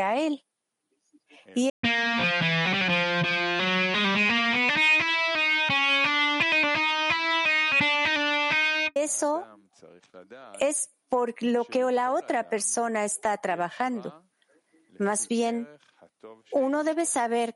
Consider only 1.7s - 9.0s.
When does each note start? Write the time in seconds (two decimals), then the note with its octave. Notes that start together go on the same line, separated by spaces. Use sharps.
1.84 A#3
2.19 F3
2.42 E3
2.66 F#3
2.74 G3
2.81 F#3
2.89 F3
3.24 F3
3.59 F#3
3.94 G#3
4.05 G3
4.15 G#3
4.29 A#3
4.53 B3
4.69 D4
4.76 D#4
5.00 E4
5.35 D#4
5.70 C#4
6.05 D4
6.40 E4
6.52 D#4
6.63 D4
6.75 D#4
7.10 E4
7.46 D#4
7.72 C#4
7.81 D4
8.05 D#4
8.16 D4
8.51 D#4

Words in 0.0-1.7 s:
a él. Y